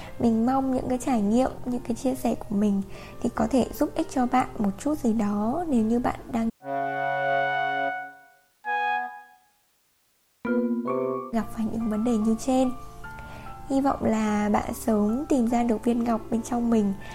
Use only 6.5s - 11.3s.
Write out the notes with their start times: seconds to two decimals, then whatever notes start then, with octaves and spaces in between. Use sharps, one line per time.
6.63 C#3 F#5
8.66 B3 G#5
10.45 A#3 B3 F4 B4
10.86 C3 B4 C#6 D6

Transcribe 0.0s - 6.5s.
mình mong những cái trải nghiệm những cái chia sẻ của mình thì có thể giúp ích cho bạn một chút gì đó nếu như bạn đang